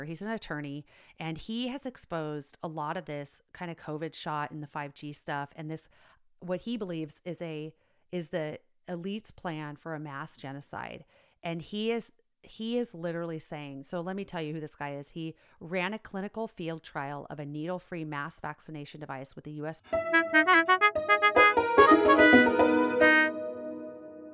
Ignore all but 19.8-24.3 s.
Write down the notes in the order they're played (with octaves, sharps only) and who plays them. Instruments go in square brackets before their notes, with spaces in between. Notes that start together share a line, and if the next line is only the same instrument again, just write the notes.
[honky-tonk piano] E5
[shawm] E4
D#4
F#4
E4
F#4
G#4
[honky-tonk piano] D#5
[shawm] G#4
G#4
[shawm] G#4 [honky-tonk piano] B4
[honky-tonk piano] A#4
[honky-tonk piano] G#4 [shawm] C#5
[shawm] D#5
[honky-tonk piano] E4
D#4
[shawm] C#5
[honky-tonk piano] D#4 [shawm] B4
[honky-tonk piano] B3
A#4
B4
[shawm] D#4 [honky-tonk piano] D#5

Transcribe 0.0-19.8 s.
He's an attorney and he has exposed a lot of this kind of COVID shot and the 5G stuff and this what he believes is a is the elite's plan for a mass genocide. And he is he is literally saying, so let me tell you who this guy is. He ran a clinical field trial of a needle-free mass vaccination device with the US